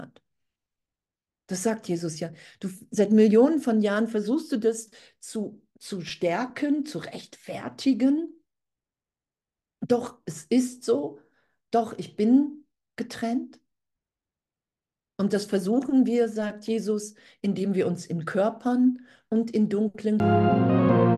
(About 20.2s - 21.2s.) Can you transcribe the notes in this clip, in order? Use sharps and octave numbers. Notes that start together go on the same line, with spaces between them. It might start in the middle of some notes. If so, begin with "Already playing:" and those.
Already playing: G#2 F3 G#3 F5
A#2 F#3 C4
D#5
C#5
A#2 F3 A#3 C5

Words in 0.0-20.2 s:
hat. Das sagt Jesus ja. Du, seit Millionen von Jahren versuchst du das zu, zu stärken, zu rechtfertigen. Doch, es ist so. Doch, ich bin getrennt. Und das versuchen wir, sagt Jesus, indem wir uns in Körpern und in dunklen